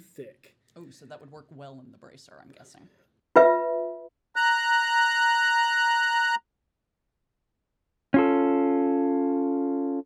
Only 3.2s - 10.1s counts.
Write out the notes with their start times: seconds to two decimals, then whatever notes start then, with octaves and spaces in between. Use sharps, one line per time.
3.36 F4 B4 E5
4.36 A#5 F#6
8.14 C#4 F4 A4